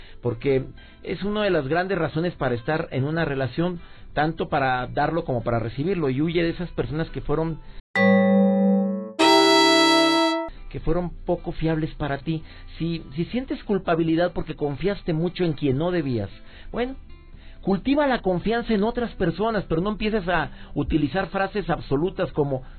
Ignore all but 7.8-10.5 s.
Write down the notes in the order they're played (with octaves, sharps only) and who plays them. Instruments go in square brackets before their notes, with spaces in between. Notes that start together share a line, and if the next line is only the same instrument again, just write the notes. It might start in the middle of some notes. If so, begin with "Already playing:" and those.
[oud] A2 [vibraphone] G3 B4
[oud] D3 G4 [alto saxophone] E4 [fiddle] E5 [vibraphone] A#5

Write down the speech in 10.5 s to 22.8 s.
que fueron poco fiables para ti. Si, si sientes culpabilidad porque confiaste mucho en quien no debías, bueno, cultiva la confianza en otras personas, pero no empieces a utilizar frases absolutas como